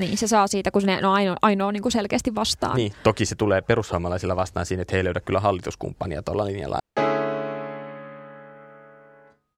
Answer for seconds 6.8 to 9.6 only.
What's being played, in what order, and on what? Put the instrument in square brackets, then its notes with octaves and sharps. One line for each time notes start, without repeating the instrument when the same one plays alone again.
[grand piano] D3 A3 C#4 E4 G#4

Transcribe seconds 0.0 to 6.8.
niin se saa siitä, kun se on ainoa, ainoa niin kuin selkeästi vastaan. Niin, toki se tulee perussuomalaisilla vastaan siinä, että he ei löydä kyllä hallituskumppania tuolla linjalla